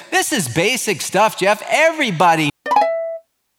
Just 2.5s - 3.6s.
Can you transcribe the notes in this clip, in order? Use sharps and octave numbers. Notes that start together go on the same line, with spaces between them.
D5
B5
G#5
E5